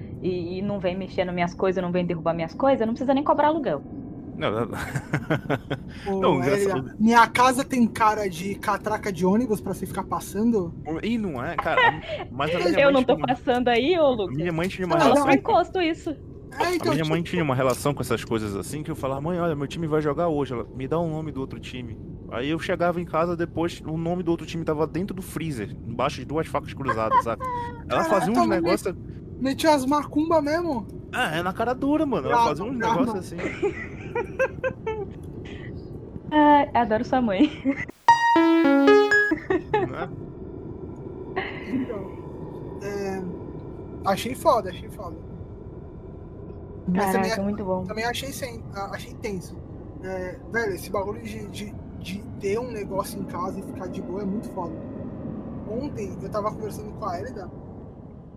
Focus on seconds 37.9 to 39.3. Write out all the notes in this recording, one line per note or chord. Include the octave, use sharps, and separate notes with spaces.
A#5
E4
C#4
G#4
G#6